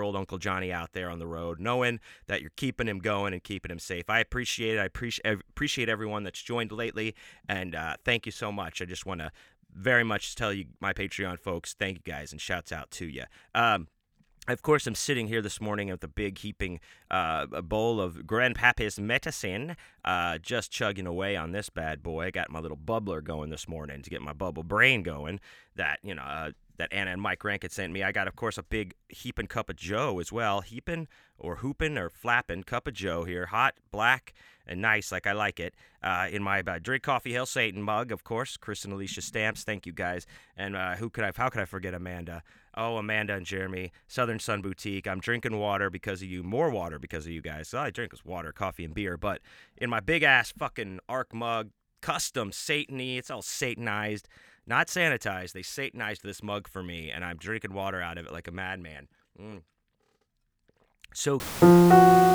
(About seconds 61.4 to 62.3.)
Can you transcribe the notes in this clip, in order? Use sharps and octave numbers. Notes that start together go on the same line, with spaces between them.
F3
F#4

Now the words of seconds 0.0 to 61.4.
old Uncle Johnny out there on the road, knowing that you're keeping him going and keeping him safe. I appreciate it. I appreciate appreciate everyone that's joined lately, and uh, thank you so much. I just want to very much tell you, my Patreon folks, thank you guys, and shouts out to you. Um, of course, I'm sitting here this morning with a big heaping uh, bowl of Grandpappy's medicine, uh, just chugging away on this bad boy. I got my little bubbler going this morning to get my bubble brain going. That you know, uh, that Anna and Mike Rankin sent me. I got, of course, a big heaping cup of Joe as well. Heaping or hooping or flapping cup of Joe here, hot, black, and nice like I like it. Uh, in my uh, drink coffee, hail Satan mug, of course. Chris and Alicia stamps. Thank you guys. And uh, who could I? How could I forget Amanda? Oh, Amanda and Jeremy, Southern Sun Boutique. I'm drinking water because of you. More water because of you guys. All I drink is water, coffee, and beer. But in my big ass fucking Arc mug, custom Satany. It's all Satanized, not sanitized. They Satanized this mug for me, and I'm drinking water out of it like a madman. Mm. So